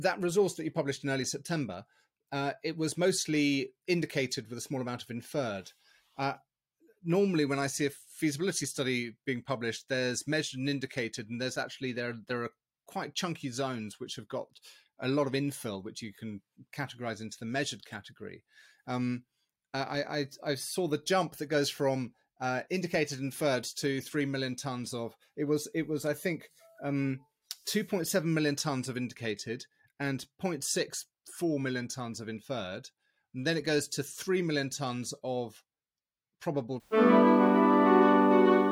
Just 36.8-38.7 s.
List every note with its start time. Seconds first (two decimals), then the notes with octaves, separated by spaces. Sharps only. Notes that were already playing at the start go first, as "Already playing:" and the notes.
36.92 G3 A3 B3 D4
37.07 E4
37.23 E4
37.39 F#4
37.54 E4
37.69 E4
37.84 F#4
38.00 F#4
38.30 F#4
38.45 F#4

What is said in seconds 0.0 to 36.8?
that resource that you published in early September uh, it was mostly indicated with a small amount of inferred. Uh, normally, when I see a feasibility study being published, there's measured and indicated, and there's actually there there are quite chunky zones which have got a lot of infill, which you can categorize into the measured category. Um, I, I, I, saw the jump that goes from uh, indicated inferred to three million tons of it was it was I think um, 2.7 million tons of indicated and 0.64 million tons of inferred. And then it goes to 3 million tons of probable